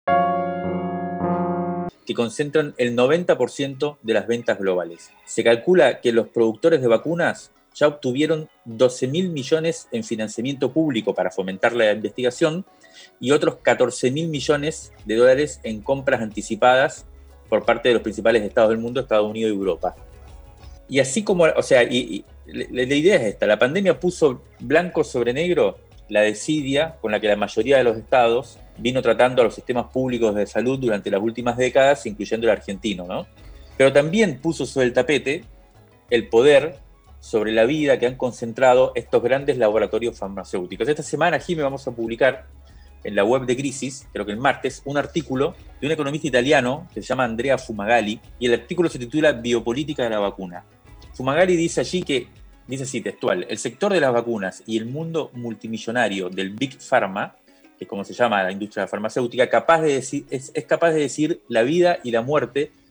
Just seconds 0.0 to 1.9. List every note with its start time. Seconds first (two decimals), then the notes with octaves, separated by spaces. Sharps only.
0.07 F#2 F3 C#5 F5
0.64 F#2 F3
1.20 F#2 F3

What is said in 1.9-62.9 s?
que concentran el 90% de las ventas globales. Se calcula que los productores de vacunas ya obtuvieron 12 mil millones en financiamiento público para fomentar la investigación y otros 14 mil millones de dólares en compras anticipadas por parte de los principales estados del mundo, Estados Unidos y Europa. Y así como, o sea, y, la, idea es esta, la pandemia puso blanco sobre negro la desidia con la que la mayoría de los estados vino tratando a los sistemas públicos de salud durante las últimas décadas, incluyendo el argentino, ¿no? Pero también puso sobre el tapete el poder sobre la vida que han concentrado estos grandes laboratorios farmacéuticos. Esta semana, Jimmy, vamos a publicar en la web de Crisis, creo que el martes, un artículo de un economista italiano que se llama Andrea Fumagalli, y el artículo se titula Biopolítica de la vacuna. Fumagalli dice allí que, dice así textual, el sector de las vacunas y el mundo multimillonario del Big Pharma, que es como se llama la industria farmacéutica, capaz de decir, es, es capaz de decir la vida y la muerte